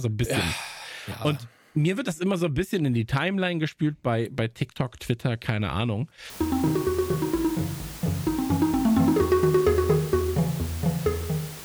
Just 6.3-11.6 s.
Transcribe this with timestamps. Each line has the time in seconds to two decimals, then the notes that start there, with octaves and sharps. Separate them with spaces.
6.41 E2 D#4
6.52 C4
6.63 C3 D#3 D#4
6.75 F#4
6.87 E2 F#4
6.98 F#4
7.10 C3 D#3 F#4
7.22 D#4
7.33 G#1 E4
7.45 D#4
7.57 F#2 C#3 E3
7.80 G#1
8.03 F#2 C#3 E3
8.26 G#1 D#4
8.38 C4
8.50 F#2 E3 C#4
8.62 D#4
8.73 G#1 C4
8.85 A3
8.96 F#2 E3 C4
9.08 D#4
9.16 G#4
9.20 E2 F#4
9.32 F#4
9.43 D#3 F#4
9.54 F#4
9.67 E2 G#4
9.78 F#4
9.89 D#3 G#4
10.13 E2 F#4
10.36 C#3 E3
10.60 E2
10.83 C#3 E3
11.06 E2 G#4
11.30 D#3